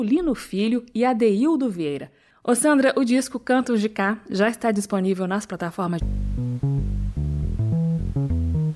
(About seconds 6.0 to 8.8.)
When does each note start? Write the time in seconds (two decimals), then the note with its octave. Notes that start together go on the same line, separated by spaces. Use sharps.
6.01 G1
6.38 B2
6.63 C#3
6.78 G1
7.16 D2
7.43 E1
7.59 A2
7.72 E3
7.99 F1
8.16 C#3
8.30 E2
8.54 D#3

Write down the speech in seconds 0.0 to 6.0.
Lino Filho e Adeildo Vieira. Ô Sandra, o disco Cantos de Cá já está disponível nas plataformas